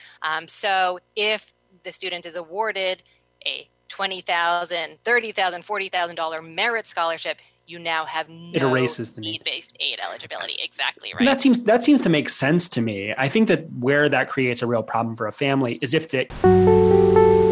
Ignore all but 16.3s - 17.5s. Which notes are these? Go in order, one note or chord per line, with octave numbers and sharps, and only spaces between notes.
G2 F#3 F#4
A4
G4
A4